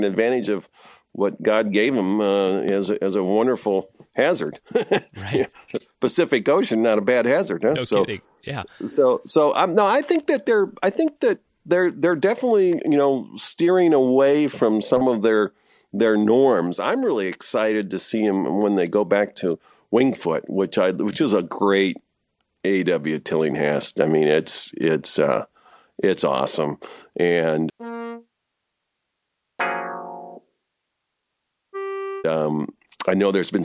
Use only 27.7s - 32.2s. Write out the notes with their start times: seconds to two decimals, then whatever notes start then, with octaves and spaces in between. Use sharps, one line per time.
27.80 A#3
29.59 F3 F#3 A#3 C#4 G#4
31.74 G4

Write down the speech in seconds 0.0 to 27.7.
advantage of what God gave them uh, as a, as a wonderful hazard. right. Pacific Ocean, not a bad hazard. Huh? No so, kidding. Yeah. So so um, no, I think that they're I think that they're they're definitely you know steering away from some of their their norms. I'm really excited to see them when they go back to Winged Foot, which I which is a great AW Tillinghast. I mean, it's it's uh, it's awesome, and